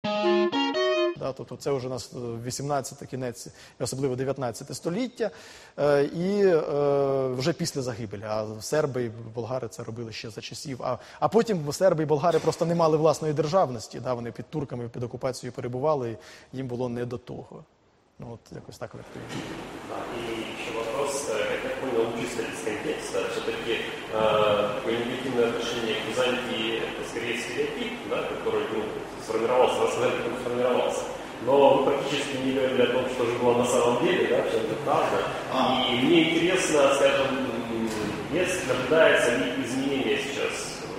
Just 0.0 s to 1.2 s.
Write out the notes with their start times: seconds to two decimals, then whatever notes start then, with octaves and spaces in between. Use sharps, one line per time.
0.04 G#3
0.23 F4
0.53 C#4 A#4 A#5
0.74 F#4 D#5
0.96 F4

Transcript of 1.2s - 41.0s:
Да, тобто це вже у нас 18 кінець, особливо 19 століття, і вже після загибелі. А серби і болгари це робили ще за часів. А, а потім серби і болгари просто не мали власної державності. Да, вони під турками під окупацією перебували, і їм було не до того. Ну от якось так відповім. Да, и еще вопрос, э, как я понял, чисто из контекста, все-таки э, такое негативное отношение к Византии, это скорее стереотип, да, который ну, сформировался, рассказали, как он сформировался. Но вы практически не говорили о том, что же было на самом деле, да, все это правда. И мне интересно, скажем, м, есть, наблюдается ли изменение сейчас в